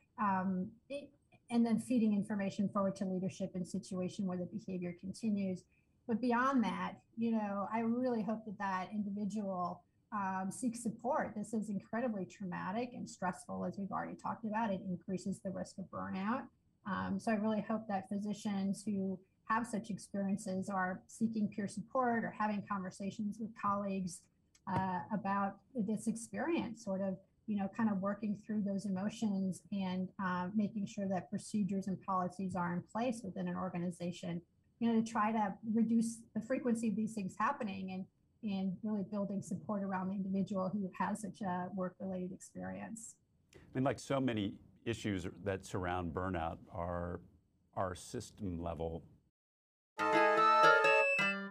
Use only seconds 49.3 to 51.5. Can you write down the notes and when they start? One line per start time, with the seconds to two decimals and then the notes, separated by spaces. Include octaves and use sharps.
49.99 G#2 A4 D#5 A5
50.13 G#3 E4 G#5
50.37 A3 E6
50.63 A#4 C#5 D5
50.84 C#5 E7
51.18 G3 D5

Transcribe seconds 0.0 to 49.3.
Um, it, and then feeding information forward to leadership in situation where the behavior continues. But beyond that, you know, I really hope that that individual um, seeks support. This is incredibly traumatic and stressful, as we've already talked about. It increases the risk of burnout. Um, so I really hope that physicians who have such experiences are seeking peer support or having conversations with colleagues uh, about this experience, sort of you know, kind of working through those emotions and uh, making sure that procedures and policies are in place within an organization, you know, to try to reduce the frequency of these things happening and and really building support around the individual who has such a work-related experience. I mean, like so many issues that surround burnout are, are system level